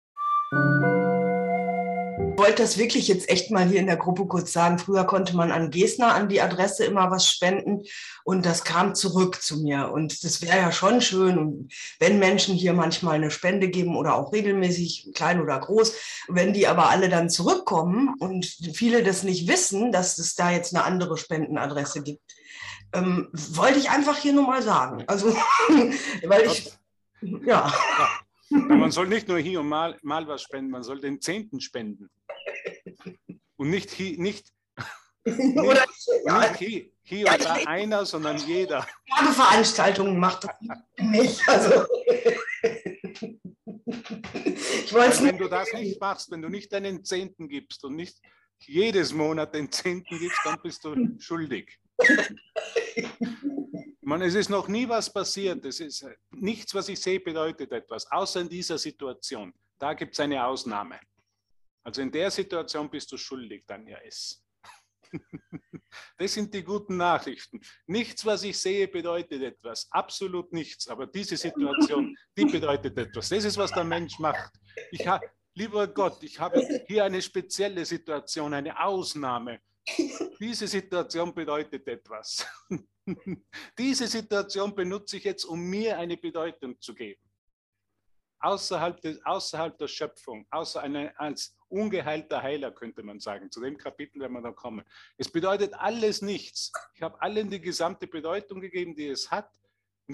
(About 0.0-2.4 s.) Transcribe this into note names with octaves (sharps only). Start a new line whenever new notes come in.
D6
C#3 F3 D4 F#6
F#3 B4 F5
E2 G2 G4